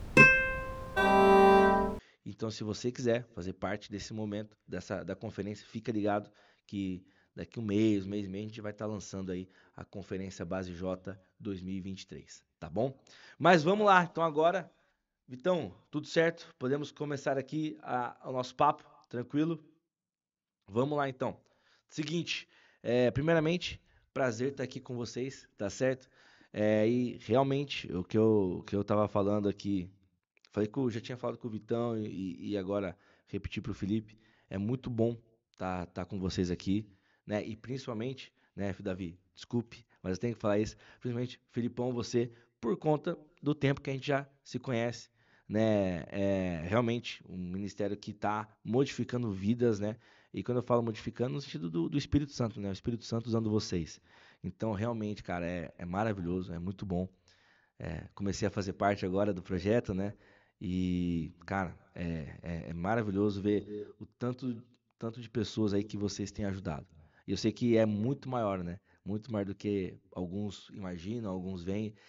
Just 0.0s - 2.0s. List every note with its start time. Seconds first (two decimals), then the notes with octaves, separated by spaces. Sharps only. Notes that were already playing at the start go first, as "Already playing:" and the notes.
0.17 C5
0.97 G3 A3 C4 G4 D#5 B5